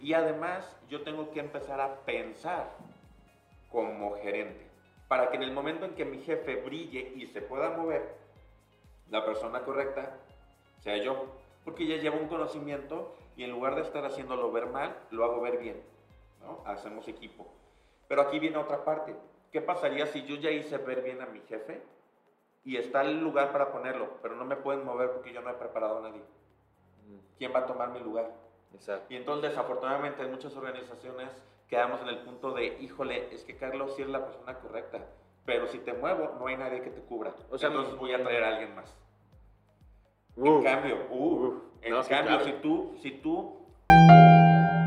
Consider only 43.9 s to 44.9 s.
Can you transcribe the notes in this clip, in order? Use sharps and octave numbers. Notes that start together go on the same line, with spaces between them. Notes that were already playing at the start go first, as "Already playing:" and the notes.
Already playing: E3 G5
F5